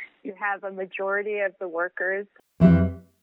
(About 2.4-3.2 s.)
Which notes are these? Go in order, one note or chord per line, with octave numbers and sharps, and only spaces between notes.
F2 E3 G3 E4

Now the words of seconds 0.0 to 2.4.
you have a majority of the workers